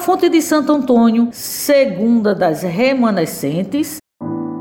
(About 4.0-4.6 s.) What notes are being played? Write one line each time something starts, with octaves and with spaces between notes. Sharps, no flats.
A2 E3 B3 D4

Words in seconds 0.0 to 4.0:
fonte de Santo Antônio, segunda das remanescentes,